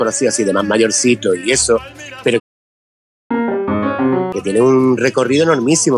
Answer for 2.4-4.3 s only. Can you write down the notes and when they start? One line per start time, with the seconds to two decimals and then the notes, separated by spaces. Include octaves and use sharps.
3.30 A#3
3.48 G3
3.68 G#2
3.82 C#4
3.99 C3
4.12 F#3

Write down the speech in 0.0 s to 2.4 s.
conocido así de más mayorcito y eso, pero